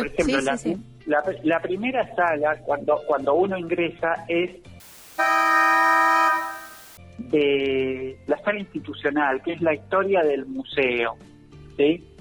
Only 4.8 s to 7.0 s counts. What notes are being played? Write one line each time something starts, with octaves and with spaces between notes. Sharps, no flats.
E4 D#5 G5